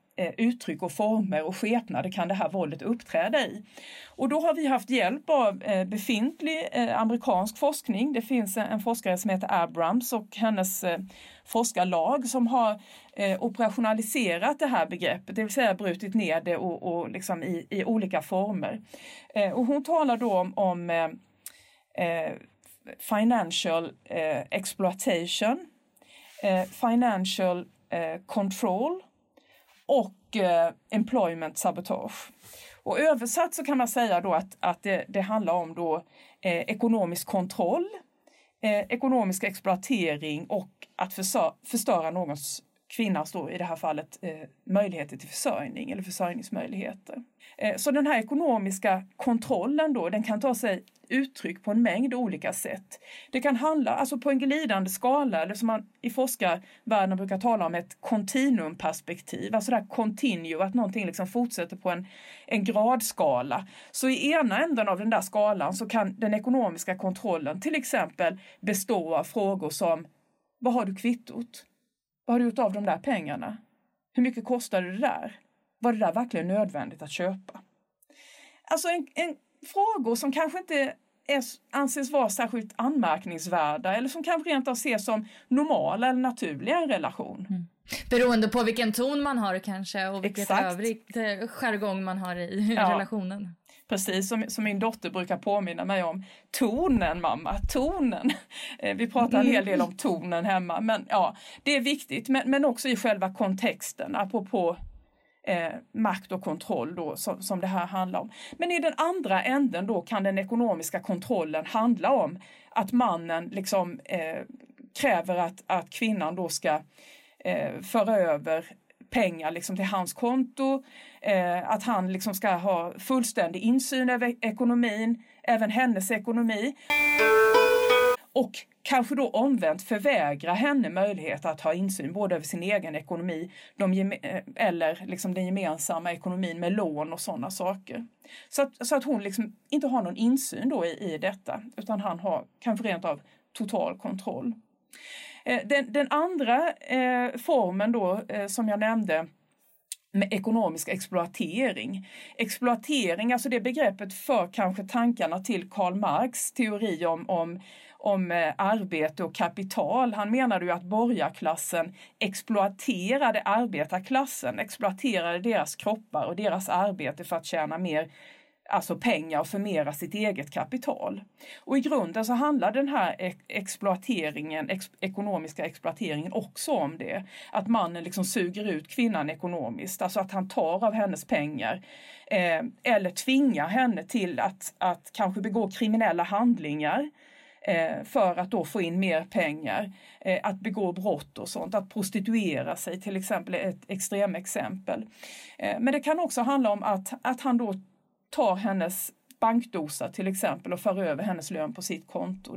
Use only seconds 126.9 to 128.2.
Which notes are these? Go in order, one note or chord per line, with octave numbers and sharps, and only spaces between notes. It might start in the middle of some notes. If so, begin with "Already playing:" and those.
Already playing: D4
A3
B4
B3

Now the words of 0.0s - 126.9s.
Eh, uttryck och former och skepnader kan det här våldet uppträda i. Och då har vi haft hjälp av eh, befintlig eh, amerikansk forskning. Det finns en forskare som heter Abrams och hennes forskarlag som har operationaliserat det här begreppet, det vill säga brutit ner det och, och liksom i, i, olika former. Och hon talar då om, om eh, financial eh, exploitation, eh, financial control och eh, employment sabotage. Och översatt så kan man säga då att, att det, det handlar om då, eh, ekonomisk kontroll, eh, ekonomisk exploatering och att förstöra någons kvinnans då i det här fallet eh, möjligheter till försörjning eller försörjningsmöjligheter. Eh, så den här ekonomiska kontrollen då, den kan ta sig uttryck på en mängd olika sätt. Det kan handla alltså på en glidande skala, eller som man i forskarvärlden brukar tala om ett kontinuumperspektiv, alltså det här continue, att någonting liksom fortsätter på en, en gradskala. Så i ena änden av den där skalan så kan den ekonomiska kontrollen till exempel bestå av frågor som vad har du kvittot? Vad har du gjort av de där pengarna? Hur mycket kostade det där? Var det där verkligen nödvändigt att köpa? Alltså en, en frågor som kanske inte är, anses vara särskilt anmärkningsvärda eller som kanske rent av ses som normala eller naturliga i en relation. Mm. Beroende på vilken ton man har kanske och vilket Exakt. övrigt eh, jargong man har i ja. relationen. Precis som, som min dotter brukar påminna mig om. Tonen mamma, tonen. Eh, vi pratar en hel del om tonen hemma men ja, det är viktigt men, men också i själva kontexten apropå eh, makt och kontroll då, som, som det här handlar om. Men i den andra änden då kan den ekonomiska kontrollen handla om att mannen liksom eh, kräver att, att kvinnan då ska eh, föra över pengar liksom till hans konto, eh, att han liksom ska ha fullständig insyn över ekonomin, även hennes ekonomi